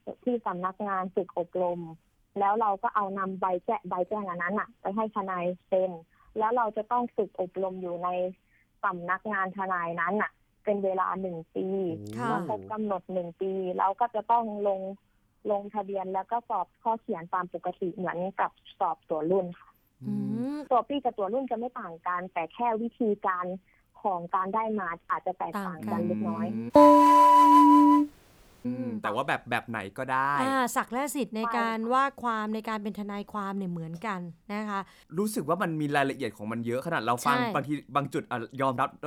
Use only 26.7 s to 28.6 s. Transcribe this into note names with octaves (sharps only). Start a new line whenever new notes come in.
D4 B5